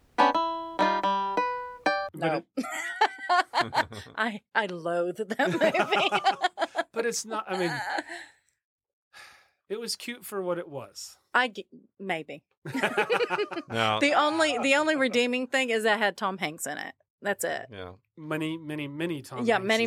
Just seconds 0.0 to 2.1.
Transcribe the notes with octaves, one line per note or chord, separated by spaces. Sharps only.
B3 C#4 D4 G4 B4
E4
G3 D#4 F4
G3
B4
D5 G5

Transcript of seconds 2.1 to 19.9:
no. I I loathe that movie. But it's not I mean it was cute for what it was. I ge- maybe Now, the only the only redeeming thing is that it had Tom Hanks in it. That's it. yeah, many, many, many times. yeah, many,